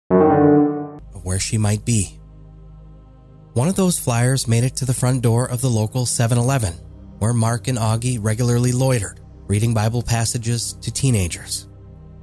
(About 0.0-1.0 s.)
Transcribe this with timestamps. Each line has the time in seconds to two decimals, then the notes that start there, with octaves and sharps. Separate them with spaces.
0.11 F#2
0.20 D#3
0.30 D3